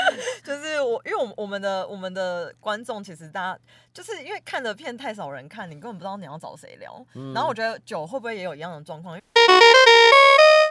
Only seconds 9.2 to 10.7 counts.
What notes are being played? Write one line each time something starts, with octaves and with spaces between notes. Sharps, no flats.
A#4
F#4
A#4
C5
A#4
C#5
D#5